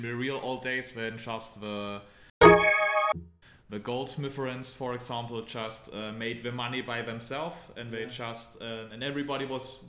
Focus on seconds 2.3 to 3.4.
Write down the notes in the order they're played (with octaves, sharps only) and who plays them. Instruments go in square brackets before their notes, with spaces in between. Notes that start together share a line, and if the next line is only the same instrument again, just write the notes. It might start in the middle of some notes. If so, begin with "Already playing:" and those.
[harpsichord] E4 G#4 A#4 [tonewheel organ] D#5 G#5 C#6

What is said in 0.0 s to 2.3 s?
the real old days when just the